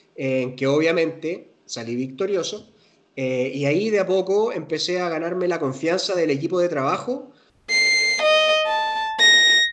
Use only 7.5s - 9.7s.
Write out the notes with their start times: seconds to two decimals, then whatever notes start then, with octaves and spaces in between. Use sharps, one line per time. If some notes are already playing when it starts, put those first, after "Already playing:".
7.70 C7
8.22 D#5
8.66 A5
9.20 A#6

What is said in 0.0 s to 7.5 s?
en que obviamente salí victorioso. Eh, y ahí de a poco empecé a ganarme la confianza del equipo de trabajo,